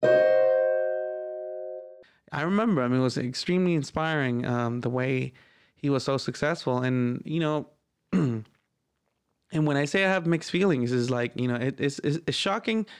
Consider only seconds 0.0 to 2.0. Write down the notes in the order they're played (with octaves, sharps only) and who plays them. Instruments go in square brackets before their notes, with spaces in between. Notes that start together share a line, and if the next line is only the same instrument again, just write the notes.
[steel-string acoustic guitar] F#4 C5 D#5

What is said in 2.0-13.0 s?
I remember. I mean, it was extremely inspiring um, the way he was so successful, and you know. and when I say I have mixed feelings, is like you know it, it's, it's shocking